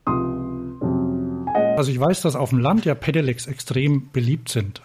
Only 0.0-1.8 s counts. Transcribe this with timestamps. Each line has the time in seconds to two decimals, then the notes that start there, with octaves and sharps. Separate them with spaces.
0.07 C#2 C3 F3 C6 D#6
0.81 F2 C3 F#3 C#4
1.47 G#5
1.55 A#2 G#3 C#4 D#5 F#5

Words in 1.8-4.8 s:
Also ich weiß, dass auf dem Land ja Pedelecs extrem beliebt sind.